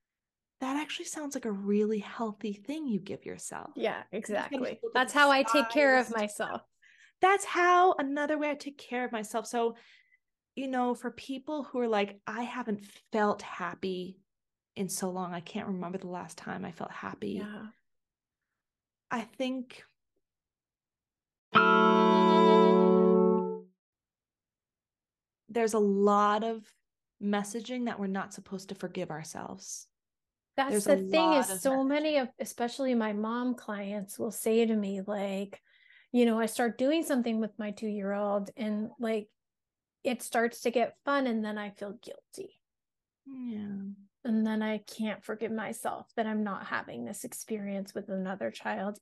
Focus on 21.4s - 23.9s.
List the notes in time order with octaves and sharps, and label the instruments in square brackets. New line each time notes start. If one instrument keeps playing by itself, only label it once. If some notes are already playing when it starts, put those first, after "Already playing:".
[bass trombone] F#3 [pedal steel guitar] A3 E6 F6 [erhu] E4 [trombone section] A4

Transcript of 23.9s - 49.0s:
there's a lot of messaging that we're not supposed to forgive ourselves. That's there's the thing is so messaging. many of especially my mom clients will say to me like you know I start doing something with my 2-year-old and like it starts to get fun and then I feel guilty. Yeah. And then I can't forgive myself that I'm not having this experience with another child,